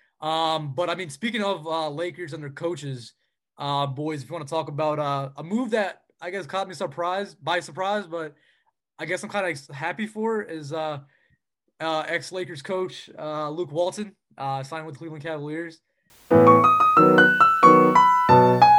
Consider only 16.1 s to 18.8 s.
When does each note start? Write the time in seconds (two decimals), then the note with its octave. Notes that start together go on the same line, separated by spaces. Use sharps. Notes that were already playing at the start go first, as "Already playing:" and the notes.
16.31 A2 E3 B3
16.47 C#6
16.64 D#6
16.80 D#6
16.97 D#3 F#3 B3 E6
17.18 F#6
17.40 E6
17.62 D#3 F#3 B3 C#6
17.95 B5
18.29 B2 F#3 B3 A5
18.62 G#5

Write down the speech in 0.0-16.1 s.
Um, but I mean, speaking of uh, Lakers and their coaches, uh, boys, if you want to talk about uh, a move that I guess caught me surprised by surprise, but I guess I'm kind of happy for is uh, uh, ex Lakers coach uh, Luke Walton uh, signed with Cleveland Cavaliers